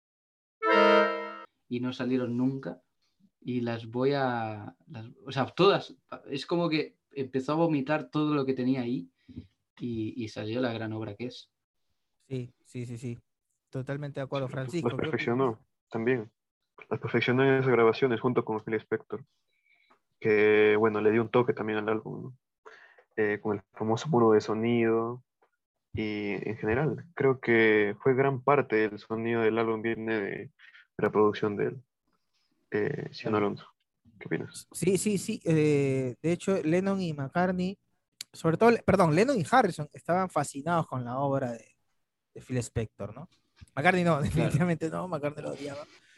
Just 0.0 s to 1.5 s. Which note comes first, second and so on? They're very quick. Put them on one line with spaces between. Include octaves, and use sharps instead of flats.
A4 E4 C5 A#4 G#3